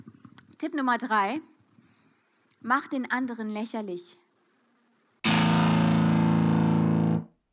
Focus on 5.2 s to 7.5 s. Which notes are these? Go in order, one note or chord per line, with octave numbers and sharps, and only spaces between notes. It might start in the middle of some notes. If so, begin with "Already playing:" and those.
E2 A2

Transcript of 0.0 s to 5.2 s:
Tipp Nummer drei: Mach den anderen lächerlich.